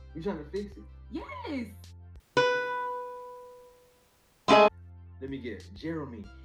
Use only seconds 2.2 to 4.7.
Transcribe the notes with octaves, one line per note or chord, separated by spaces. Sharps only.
B4
G#3 A3 E4 G#4 D#5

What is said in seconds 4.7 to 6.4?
Let me guess. Jeremy,